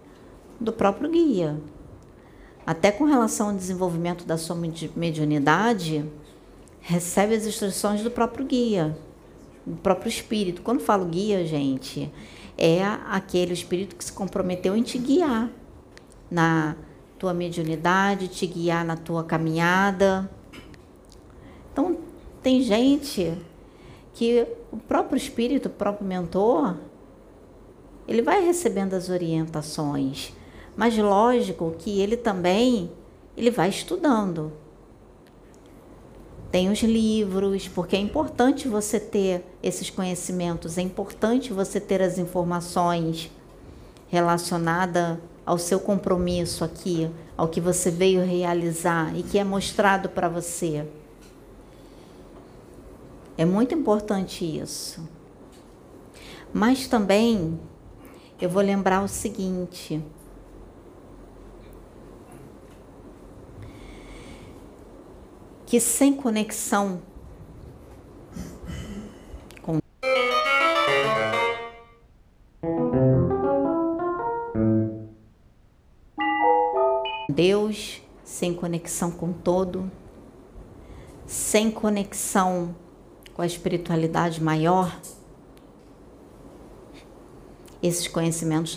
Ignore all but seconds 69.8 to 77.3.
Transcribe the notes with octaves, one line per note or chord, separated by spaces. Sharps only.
C4
B3
D#5
C#4
E4
D5
C#3
A3
A2
A#3
E3
B3
C3
F2
G4
C#4
E4
F4
A#4
A2
D#4 G#5 D6 B6 F7
B4 F5 G#5 A#5
G4 E5 A5 D#6
A5 D#7 F#7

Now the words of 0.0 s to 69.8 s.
do próprio guia. Até com relação ao desenvolvimento da sua mediunidade, recebe as instruções do próprio guia, do próprio espírito. Quando falo guia, gente, é aquele espírito que se comprometeu em te guiar na tua mediunidade, te guiar na tua caminhada. Então, tem gente que o próprio espírito, o próprio mentor, ele vai recebendo as orientações, mas lógico que ele também ele vai estudando. Tem os livros, porque é importante você ter esses conhecimentos, é importante você ter as informações relacionadas ao seu compromisso aqui, ao que você veio realizar e que é mostrado para você. É muito importante isso. Mas também eu vou lembrar o seguinte: que sem conexão com